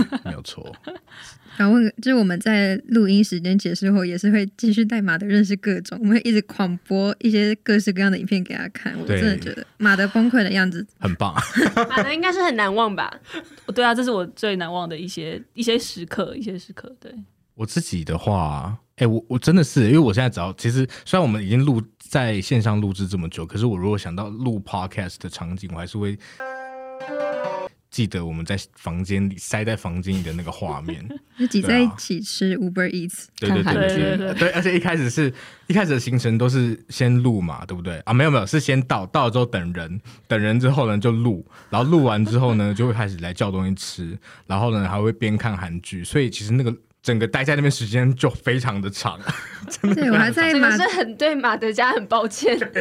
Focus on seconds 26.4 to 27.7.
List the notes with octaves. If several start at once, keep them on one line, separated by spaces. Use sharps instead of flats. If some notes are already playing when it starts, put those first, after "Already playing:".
Already playing: C4
C4
D4
C4
B3
F#3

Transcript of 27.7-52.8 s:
记得我们在房间里塞在房间里的那个画面， 就挤在一起吃 Uber Eats，对对对对对，对，对，对，而且一开始是 一开始的行程都是先录嘛，对不对啊？没有没有，是先到到了之后等人，等人之后呢就录，然后录完之后呢就会开始来叫东西吃，然后呢还会边看韩剧，所以其实那个。整个待在那边时间就非常的长，真的。对，我还在马是很对马德家很抱歉，